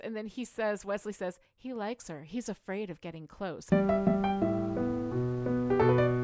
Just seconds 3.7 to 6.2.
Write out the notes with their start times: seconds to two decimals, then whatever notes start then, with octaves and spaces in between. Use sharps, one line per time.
3.72 G3 D5
3.89 E5
4.07 G3 E5
4.24 G5
4.41 A2 E5
4.77 B3
5.11 B2
5.46 B3
5.70 G4
5.80 B2 A4
5.89 B4
5.98 D5